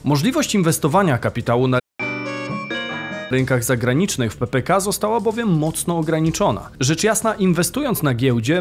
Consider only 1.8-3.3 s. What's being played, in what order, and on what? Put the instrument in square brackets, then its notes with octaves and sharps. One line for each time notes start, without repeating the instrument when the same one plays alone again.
[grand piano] B2 G3 D4 [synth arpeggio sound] G#5 [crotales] D7
[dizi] C#5 [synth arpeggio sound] C6
[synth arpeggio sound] C#3 F3 G#3 [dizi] C#6
[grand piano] A#3 C5 [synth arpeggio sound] E4 [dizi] C#5 [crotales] G#6 F#7
[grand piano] A2 D#3 A#3 [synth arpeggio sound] B5 D6
[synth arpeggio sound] G3 [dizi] D#5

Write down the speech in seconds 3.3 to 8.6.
rynkach zagranicznych w PPK została bowiem mocno ograniczona. Rzecz jasna, inwestując na giełdzie,